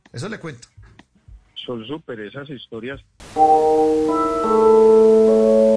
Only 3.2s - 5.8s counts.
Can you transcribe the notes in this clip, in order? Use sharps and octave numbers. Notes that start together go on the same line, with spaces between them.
D#3
E4
A3
C#5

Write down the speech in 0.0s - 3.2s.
Eso le cuento. son súper esas historias.